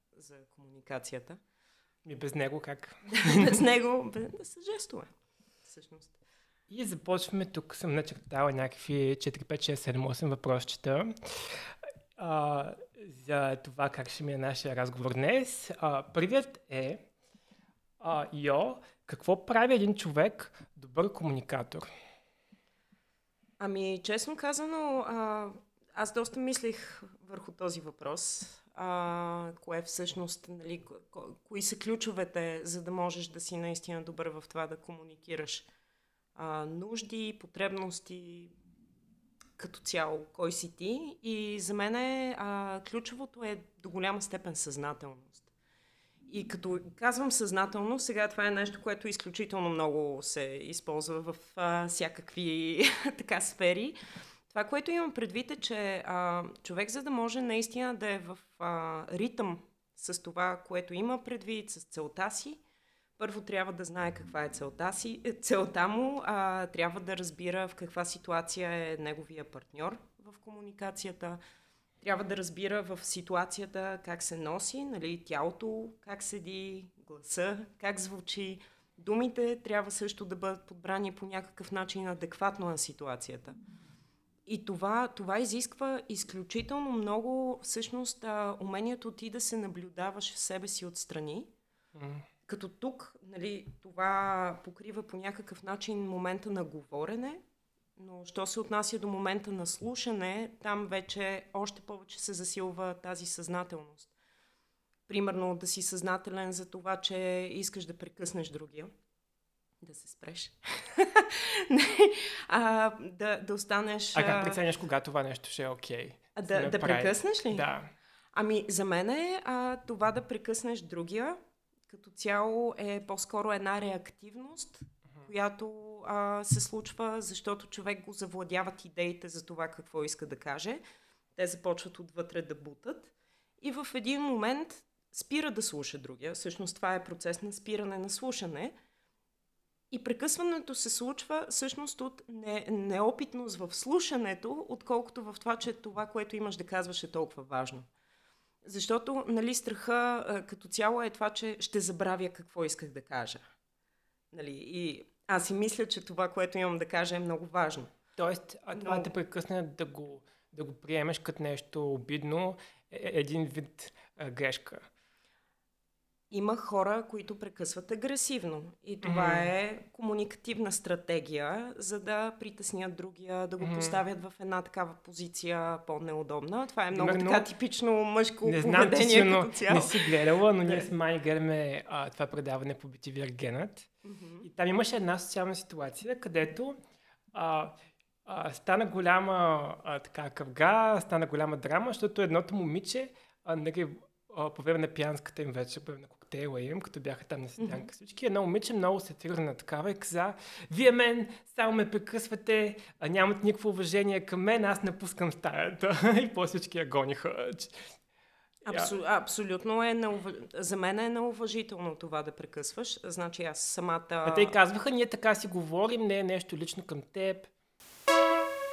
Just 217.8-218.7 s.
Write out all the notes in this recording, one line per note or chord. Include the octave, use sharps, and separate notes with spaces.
E4 C#5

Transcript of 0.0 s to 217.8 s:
за комуникацията. И без него как? без него, без, са жестове, всъщност. И започваме. Тук съм начертала някакви 4, 5, 6, 7, 8 въпросчета а, за това как ще ми е нашия разговор днес. А, първият е, а, Йо, какво прави един човек добър комуникатор? Ами, честно казано, аз доста мислих върху този въпрос. Кое всъщност, нали, ко, кои са ключовете, за да можеш да си наистина добър в това да комуникираш нужди, потребности, като цяло, кой си ти. И за мен ключовото е до голяма степен съзнателност. И като казвам съзнателно, сега това е нещо, което изключително много се използва в а, всякакви така сфери. Това, което имам предвид е, че а, човек, за да може наистина да е в а, ритъм с това, което има предвид, с целта си, първо трябва да знае каква е целта, си, е, целта му, а, трябва да разбира в каква ситуация е неговия партньор в комуникацията, трябва да разбира в ситуацията как се носи, нали, тялото, как седи, гласа, как звучи. Думите трябва също да бъдат подбрани по някакъв начин адекватно на ситуацията. И това, това изисква изключително много, всъщност, а, умението ти да се наблюдаваш в себе си отстрани. Mm. Като тук, нали, това покрива по някакъв начин момента на говорене, но що се отнася до момента на слушане, там вече още повече се засилва тази съзнателност. Примерно да си съзнателен за това, че искаш да прекъснеш другия. Да се спреш. А, да, да останеш... А как преценяш кога това нещо ще е окей? Okay? Да, да прекъснеш ли? Да. Ами, за мен е а, това да прекъснеш другия, като цяло е по-скоро една реактивност, която а, се случва, защото човек го завладяват идеите за това какво иска да каже. Те започват отвътре да бутат. И в един момент спира да слуша другия. Всъщност това е процес на спиране на слушане. И прекъсването се случва всъщност от не, неопитност в слушането, отколкото в това, че това, което имаш да казваш е толкова важно. Защото, нали, страха като цяло е това, че ще забравя какво исках да кажа. Нали, и аз си мисля, че това, което имам да кажа е много важно. Тоест, а това Но... те прекъсне да го, да го приемеш като нещо обидно е, е един вид а, грешка има хора, които прекъсват агресивно. И това mm-hmm. е комуникативна стратегия, за да притеснят другия, да го mm-hmm. поставят в една такава позиция по-неудобна. Това е много Примерно, така типично мъжко не знам, поведение знам, като цяло. Не си гледала, но ние с Май гледаме а, това предаване по битиви Аргенът. Mm-hmm. И там имаше една социална ситуация, където а, а, стана голяма а, така къвга, стана голяма драма, защото едното момиче а, нали, а, по време на пиянската им вечер, по време на коктейла им, като бяха там на седянка mm-hmm. всички, едно момиче много се на такава и каза, вие мен само ме прекъсвате, а нямате никакво уважение към мен, аз напускам стаята. и после всички я гониха. Абсу, абсолютно е неув... за мен е неуважително това да прекъсваш. Значи аз самата... А те казваха, ние така си говорим, не е нещо лично към теб.